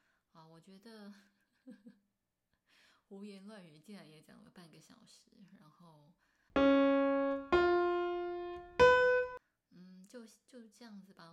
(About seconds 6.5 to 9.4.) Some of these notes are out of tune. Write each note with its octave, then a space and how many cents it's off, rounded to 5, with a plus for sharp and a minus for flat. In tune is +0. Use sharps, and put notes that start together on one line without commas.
C#4 -10
F4 +10
B4 +20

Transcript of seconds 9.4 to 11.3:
嗯，就就这样子吧。